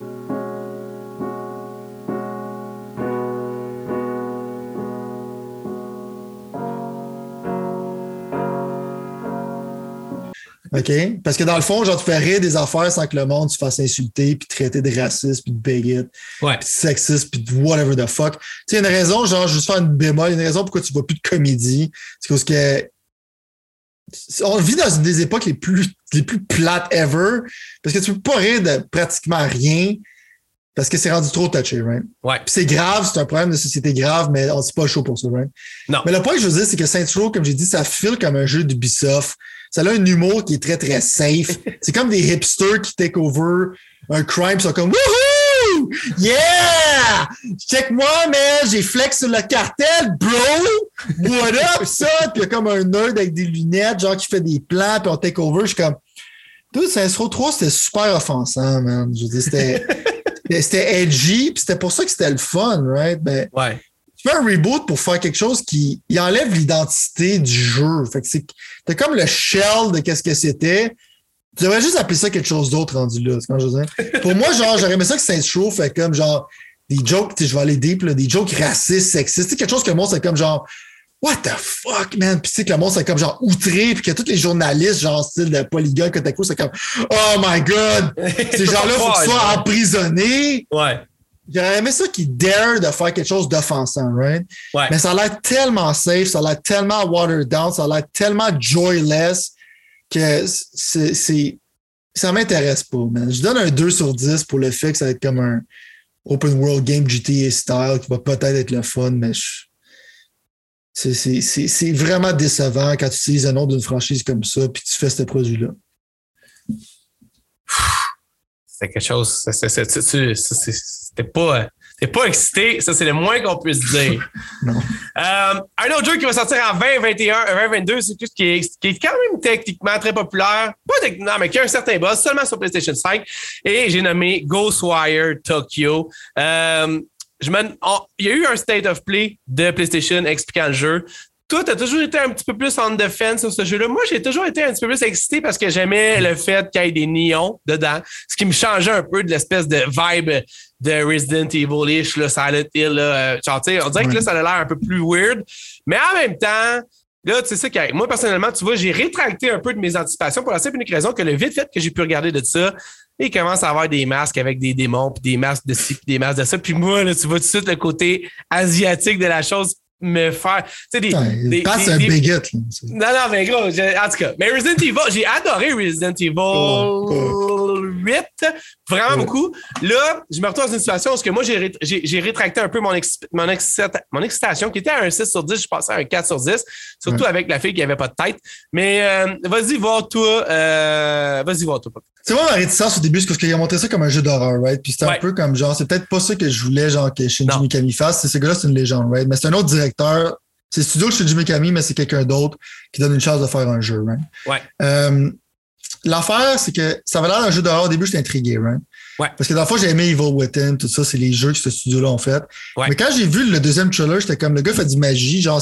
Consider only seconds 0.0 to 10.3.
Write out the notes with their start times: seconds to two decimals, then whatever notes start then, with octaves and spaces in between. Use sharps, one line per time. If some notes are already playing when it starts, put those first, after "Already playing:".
Already playing: B2 G#3 C#4
0.29 B2 G#3 C#4 F#4
1.18 B2 G#3 C#4 F#4
2.08 B2 G#3 C#4 F#4
2.97 B2 G#3 B3 F#4
3.86 B2 G#3 B3 F#4
4.75 B2 G#3 B3 F#4
5.65 B2 G#3 B3 F#4
6.54 C#3 F#3 A#3
7.43 C#3 F#3 A#3
8.32 C#3 F#3 A#3
9.22 C#3 F#3 A#3
10.11 B2 F#3 C#4